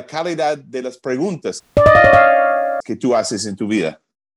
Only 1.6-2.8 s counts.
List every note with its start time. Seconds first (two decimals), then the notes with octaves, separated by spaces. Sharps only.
1.77 D5
1.86 D#5
1.95 F5
2.04 C#5
2.13 F5